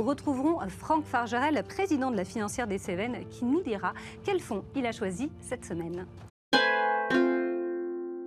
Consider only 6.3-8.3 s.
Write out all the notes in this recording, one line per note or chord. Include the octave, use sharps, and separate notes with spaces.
A3 B4 C5 G#5
C4 F4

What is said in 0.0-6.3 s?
retrouverons Franck Fargerel, président de la financière des Cévennes, qui nous dira quel fonds il a choisi cette semaine.